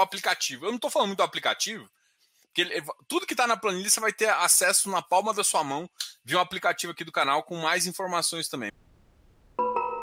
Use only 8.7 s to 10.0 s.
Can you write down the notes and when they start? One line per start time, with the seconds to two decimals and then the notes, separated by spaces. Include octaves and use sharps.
9.59 B4 B5
9.76 A#4 A#5